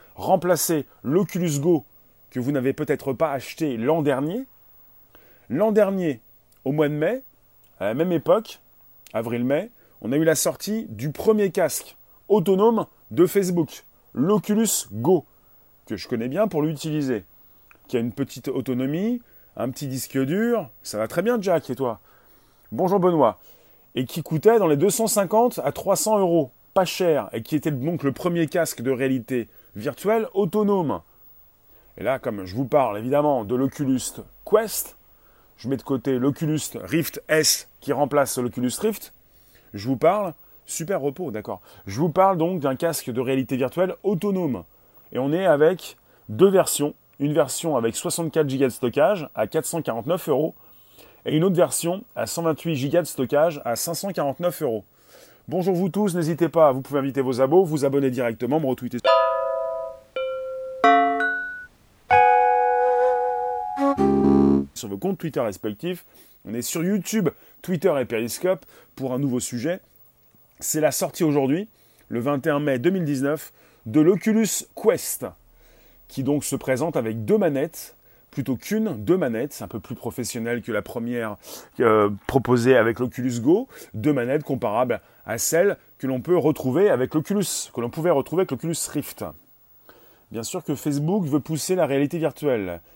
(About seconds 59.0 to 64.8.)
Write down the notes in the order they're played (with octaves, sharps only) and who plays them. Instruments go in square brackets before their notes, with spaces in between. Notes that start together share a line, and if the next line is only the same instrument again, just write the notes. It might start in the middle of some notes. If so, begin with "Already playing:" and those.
[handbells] C5 C#5 E5 B5 D#6
C5
C#4 A4 F5 C#6 E6 B6
F#6
[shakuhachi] B4 [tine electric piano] F#5 G#5
[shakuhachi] C#4
[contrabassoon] C#2 [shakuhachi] G4
[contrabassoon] C#2